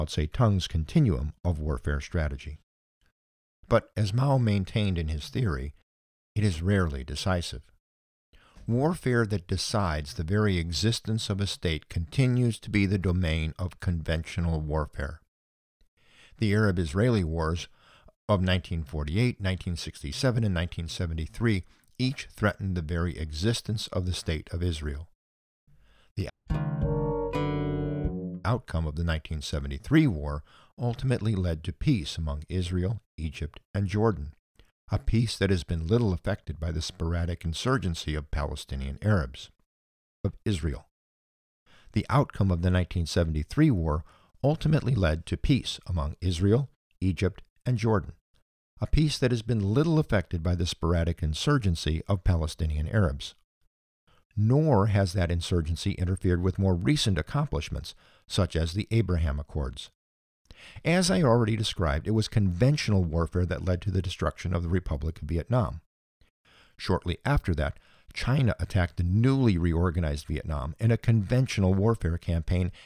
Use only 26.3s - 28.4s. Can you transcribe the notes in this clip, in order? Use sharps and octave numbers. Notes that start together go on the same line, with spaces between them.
C#2 D#3 C#4
F#1 D4 A#4 C#5
F#2 D3 B4
F3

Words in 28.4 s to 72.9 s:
outcome of the 1973 war ultimately led to peace among Israel, Egypt, and Jordan, a peace that has been little affected by the sporadic insurgency of Palestinian Arabs. Of Israel. The outcome of the 1973 war ultimately led to peace among Israel, Egypt, and Jordan, a peace that has been little affected by the sporadic insurgency of Palestinian Arabs nor has that insurgency interfered with more recent accomplishments, such as the Abraham Accords. As I already described, it was conventional warfare that led to the destruction of the Republic of Vietnam. Shortly after that, China attacked the newly reorganized Vietnam in a conventional warfare campaign